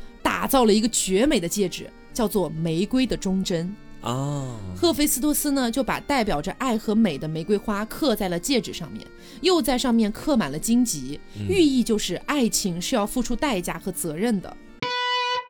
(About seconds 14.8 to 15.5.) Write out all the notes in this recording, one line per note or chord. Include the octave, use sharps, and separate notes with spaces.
B4